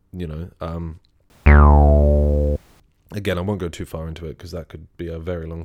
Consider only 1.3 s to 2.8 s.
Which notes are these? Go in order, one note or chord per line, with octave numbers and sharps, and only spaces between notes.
D2